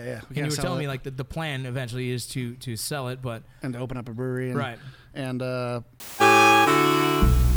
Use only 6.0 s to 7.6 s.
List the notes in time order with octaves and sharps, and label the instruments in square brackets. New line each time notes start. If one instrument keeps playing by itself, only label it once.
[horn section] A2 G4 G#5
D3 E4 F#4
[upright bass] D#1 B1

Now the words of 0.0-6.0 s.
We And you can't were sell telling it me like the, the plan eventually is to to sell it, but and to open up a brewery. And, right. And uh,